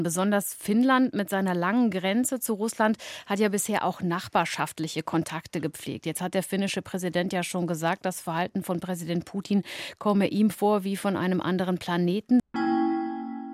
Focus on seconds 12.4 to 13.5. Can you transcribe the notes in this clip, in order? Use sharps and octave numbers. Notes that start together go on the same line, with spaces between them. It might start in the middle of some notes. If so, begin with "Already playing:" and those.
A#3 C#4 E4 G5 G#5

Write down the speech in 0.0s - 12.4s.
Besonders Finnland mit seiner langen Grenze zu Russland hat ja bisher auch nachbarschaftliche Kontakte gepflegt. Jetzt hat der finnische Präsident ja schon gesagt, das Verhalten von Präsident Putin komme ihm vor wie von einem anderen Planeten.